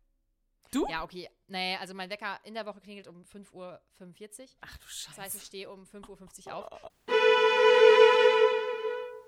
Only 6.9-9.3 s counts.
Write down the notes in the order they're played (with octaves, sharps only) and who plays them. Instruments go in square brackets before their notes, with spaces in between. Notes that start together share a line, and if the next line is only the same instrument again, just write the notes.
[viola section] A4 B4